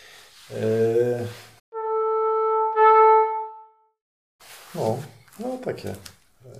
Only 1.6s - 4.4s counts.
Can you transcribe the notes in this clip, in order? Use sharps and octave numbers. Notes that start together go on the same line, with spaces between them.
A4
A4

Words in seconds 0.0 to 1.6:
E,